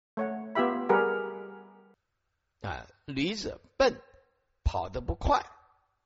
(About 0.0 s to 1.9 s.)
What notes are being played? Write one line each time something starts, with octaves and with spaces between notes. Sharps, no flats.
A3 C#5 F#5
B3 F4 G4 E5 B5
G3 G4 G#4 A#4 B4 F#5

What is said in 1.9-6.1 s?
啊，驴子笨，跑得不快，